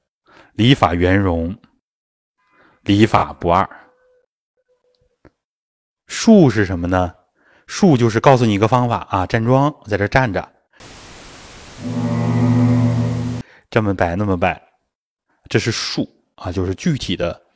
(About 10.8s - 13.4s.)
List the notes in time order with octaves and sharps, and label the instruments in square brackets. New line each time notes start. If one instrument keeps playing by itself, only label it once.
[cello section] E2 A#2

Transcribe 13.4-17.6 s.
这么摆那么摆，这是术啊，就是具体的。